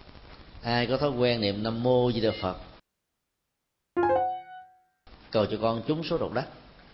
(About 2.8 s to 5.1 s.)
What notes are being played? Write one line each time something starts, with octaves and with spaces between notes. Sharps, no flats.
F4
G#5
C5
F#5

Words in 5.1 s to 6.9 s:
cầu cho con trúng số độc đắc.